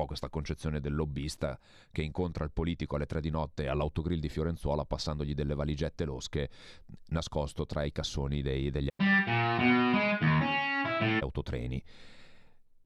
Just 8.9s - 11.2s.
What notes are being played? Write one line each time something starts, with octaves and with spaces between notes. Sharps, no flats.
G3
A#2
B2
G#3
D#2
C#4
E4
A2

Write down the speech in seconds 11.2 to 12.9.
autotreni.